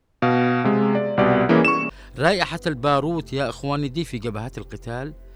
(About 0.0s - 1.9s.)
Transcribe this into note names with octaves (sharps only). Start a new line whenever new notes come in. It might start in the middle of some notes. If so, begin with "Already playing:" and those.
B2 F5
C3 G#3
D5
C2 B2 G4 D5
E3 A#3 C#4 E4 G#4
C#6 E7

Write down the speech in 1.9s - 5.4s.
رائحة البارود يا إخواني دي في جبهات القتال